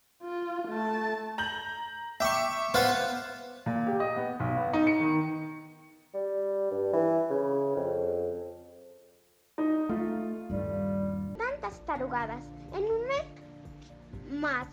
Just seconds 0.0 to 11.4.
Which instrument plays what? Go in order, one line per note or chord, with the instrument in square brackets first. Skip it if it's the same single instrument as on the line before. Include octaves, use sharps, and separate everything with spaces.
[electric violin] F4
A3 A5
[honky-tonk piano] A#5 G6 F#7
[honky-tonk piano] E5 D6 [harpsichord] G5 C#6
[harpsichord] B3 F4 B4 [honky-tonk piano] C5
[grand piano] A#2
G4
D#5
B3
B1
B3
D#4
C#7
D#3
[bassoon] G3
G2
E3
C#3
F2
[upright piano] D#4
[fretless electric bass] A3 [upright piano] F4
[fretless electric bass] D#1 G2 [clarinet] G3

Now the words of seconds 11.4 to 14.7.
tantas tarugadas. En un mes, más